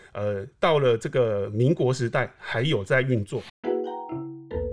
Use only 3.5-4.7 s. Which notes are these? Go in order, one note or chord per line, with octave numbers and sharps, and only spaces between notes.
A#3 E4 F#4 G#4 B4 F#5
F#5 G5 A#5
C#3 E4
B1 E2 A#3 A4 B4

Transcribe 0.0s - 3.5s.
呃，到了这个民国时代还有在运作。